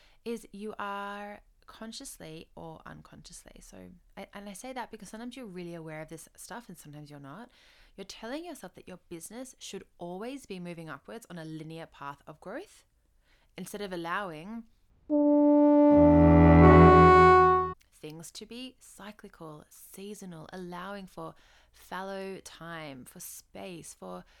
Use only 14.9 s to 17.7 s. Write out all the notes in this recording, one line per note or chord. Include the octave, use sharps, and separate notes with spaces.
D4
E2
F#4